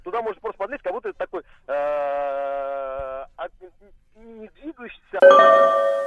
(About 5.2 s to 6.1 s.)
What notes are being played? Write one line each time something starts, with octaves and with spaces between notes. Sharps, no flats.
C#5
D6
E5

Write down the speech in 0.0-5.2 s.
туда можешь просто подлезть, как будто это такой э, а- не двигающийся